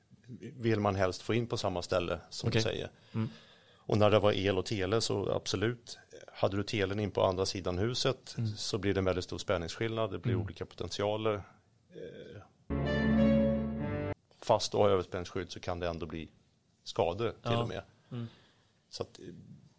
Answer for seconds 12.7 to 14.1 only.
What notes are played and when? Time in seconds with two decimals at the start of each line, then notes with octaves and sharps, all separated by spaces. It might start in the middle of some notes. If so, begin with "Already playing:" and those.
Already playing: D2 C#3 F3 A3
12.85 D5
13.17 C#5
13.79 G1 G2 D3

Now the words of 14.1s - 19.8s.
fast du har överspänningsskydd så kan det ändå bli skador till Ja. och med. Så att, eh,